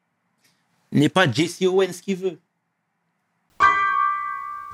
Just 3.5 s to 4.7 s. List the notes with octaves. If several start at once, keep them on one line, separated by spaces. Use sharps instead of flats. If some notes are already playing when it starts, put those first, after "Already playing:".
C#6 D6 G6 B6